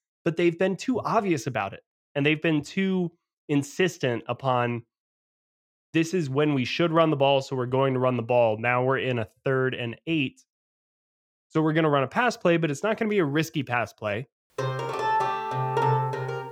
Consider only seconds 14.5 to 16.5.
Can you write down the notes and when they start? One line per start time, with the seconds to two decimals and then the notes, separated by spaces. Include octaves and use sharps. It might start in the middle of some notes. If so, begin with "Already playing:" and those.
14.58 C3 C5
14.79 A#4
14.89 A3 G4
14.99 A4
15.20 A3 G4
15.51 C3
15.77 A#4
15.82 C3 A4
16.13 C3 A#4
16.28 A#4